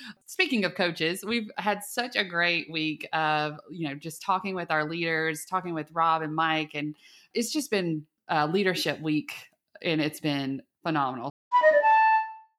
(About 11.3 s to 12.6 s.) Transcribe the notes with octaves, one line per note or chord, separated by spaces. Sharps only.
B5
D#5
D5
A5